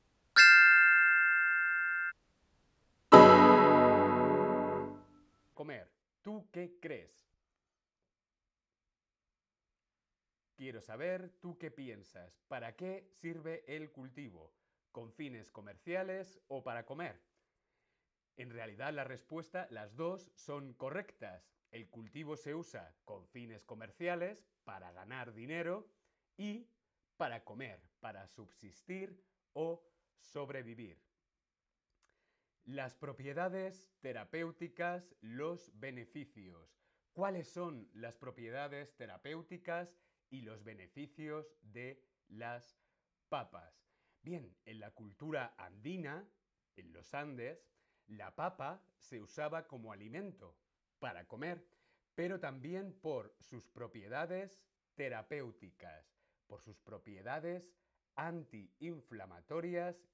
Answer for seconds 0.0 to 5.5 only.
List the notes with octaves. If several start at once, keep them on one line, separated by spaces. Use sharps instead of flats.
F6 G6 A6 C7 E7
G1 F#3 G#4 D#5 B5 E6